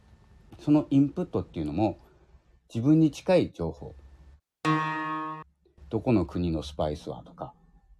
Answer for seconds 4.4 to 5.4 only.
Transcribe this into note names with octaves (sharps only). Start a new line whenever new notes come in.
D#3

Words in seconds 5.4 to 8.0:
どこの国のスパイスはとか、